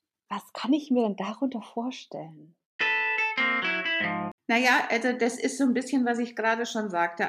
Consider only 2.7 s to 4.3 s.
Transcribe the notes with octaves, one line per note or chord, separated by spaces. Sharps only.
A4 B4
A4
A#3 C4
F#3 E4
E4
G#2 F3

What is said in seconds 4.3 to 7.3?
Naja, also das ist so ein bisschen, was ich gerade schon sagte.